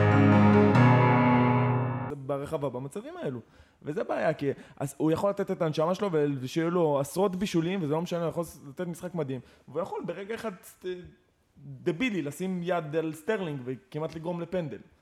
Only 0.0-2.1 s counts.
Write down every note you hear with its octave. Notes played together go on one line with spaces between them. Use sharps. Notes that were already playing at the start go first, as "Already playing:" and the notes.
Already playing: G#1 G#2
C#3
F#2
G#3
G#1 B2